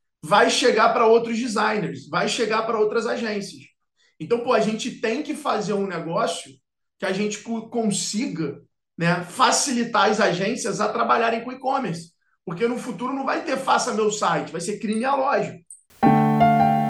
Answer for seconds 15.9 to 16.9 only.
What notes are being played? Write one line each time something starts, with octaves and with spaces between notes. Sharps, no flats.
D3 A3 G5
F5
G5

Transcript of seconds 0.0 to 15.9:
vai chegar para outros designers, vai chegar para outras agências. Então, pô, a gente tem que fazer um negócio que a gente consiga né, facilitar as agências a trabalharem com e-commerce. Porque no futuro não vai ter faça meu site, vai ser crie minha loja.